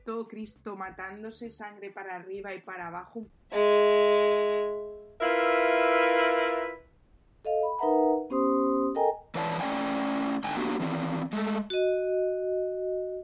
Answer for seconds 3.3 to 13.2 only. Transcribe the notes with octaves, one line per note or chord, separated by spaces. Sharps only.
G#3 E5
E4 F4 A#4 B4 E5
A4 D#5 F5
B5
D#4 A#4 B4 E5 F#5 A#5
B3 C#4 G4 C5 C6 D#6
A4 A#4 D#5 G5 G#5 A#5
E3 B4 C#5 D5 F5 A5
A3 C#4 D5 G5 G#5
G#2 D3 G5 G#5
A#3 B3 D4 F#4 G4
D#3 E3 C4
G#3 A3
F#4 D#5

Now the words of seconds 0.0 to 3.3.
todo Cristo matándose, sangre para arriba y para abajo, un